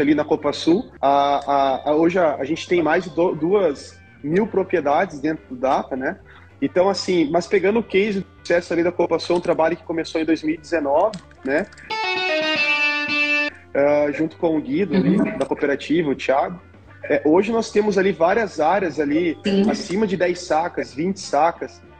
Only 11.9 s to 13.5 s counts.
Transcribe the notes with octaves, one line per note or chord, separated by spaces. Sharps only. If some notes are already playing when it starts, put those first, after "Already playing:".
A4
F#4
F#4
D#4
D#4
D4
D4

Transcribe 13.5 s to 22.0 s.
Uh, junto com o Guido ali, uhum. da cooperativa, o Thiago. É, hoje nós temos ali várias áreas ali, Sim. acima de 10 sacas, 20 sacas,